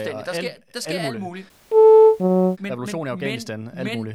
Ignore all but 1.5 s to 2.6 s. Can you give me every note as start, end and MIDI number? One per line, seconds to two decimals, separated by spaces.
1.72 2.09 69
2.20 2.50 54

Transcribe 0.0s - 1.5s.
Der sker, der sker alt muligt.